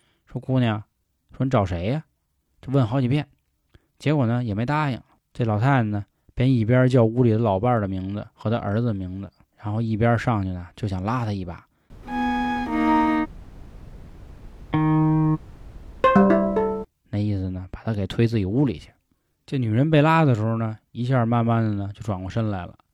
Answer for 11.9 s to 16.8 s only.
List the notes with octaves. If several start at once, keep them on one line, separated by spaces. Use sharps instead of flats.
B3 G#5
A#3 D#4
D#3
C5
G3
E4
A4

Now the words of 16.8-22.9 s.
那意思呢，把他给推自己屋里去。这女人被拉的时候呢，一下慢慢的呢就转过身来了。